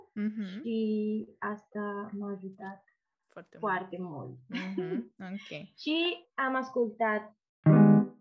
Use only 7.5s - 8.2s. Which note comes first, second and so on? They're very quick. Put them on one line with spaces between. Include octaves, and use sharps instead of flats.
D#3 G3 B3 G#3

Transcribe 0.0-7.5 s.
uh-huh. și asta m-a ajutat foarte, foarte mult. mult. Uh-huh. Okay. și am ascultat